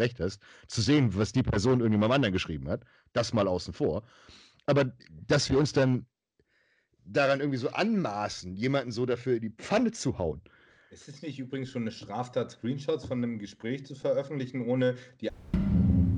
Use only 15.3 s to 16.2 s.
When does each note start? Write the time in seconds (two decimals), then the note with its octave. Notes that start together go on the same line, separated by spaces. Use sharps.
15.54 G2
15.69 D#1 F2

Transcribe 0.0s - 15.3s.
Recht hast, zu sehen, was die Person irgendjemandem anderen geschrieben hat. Das mal außen vor. Aber dass wir uns dann daran irgendwie so anmaßen, jemanden so dafür in die Pfanne zu hauen. Ist es nicht übrigens schon eine Straftat, Screenshots von einem Gespräch zu veröffentlichen, ohne die